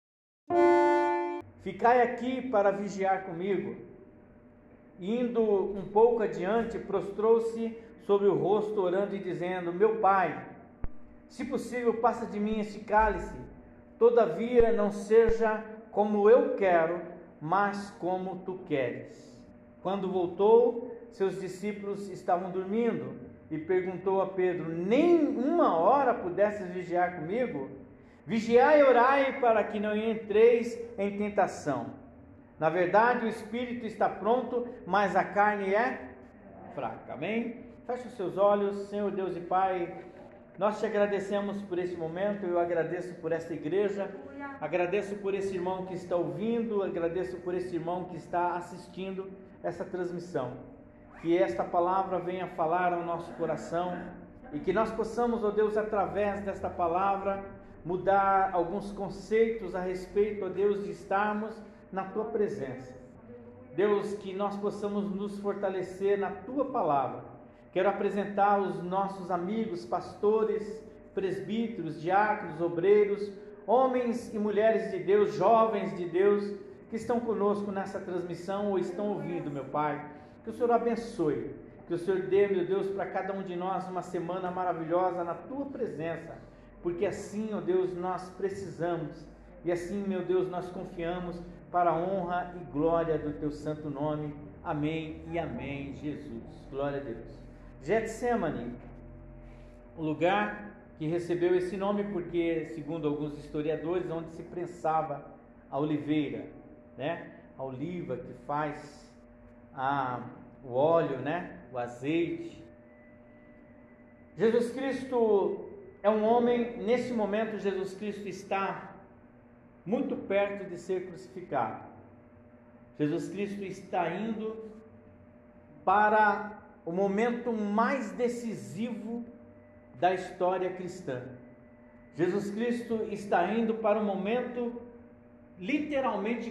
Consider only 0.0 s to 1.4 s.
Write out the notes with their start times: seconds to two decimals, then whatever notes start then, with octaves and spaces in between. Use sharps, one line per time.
0.50 D4 F4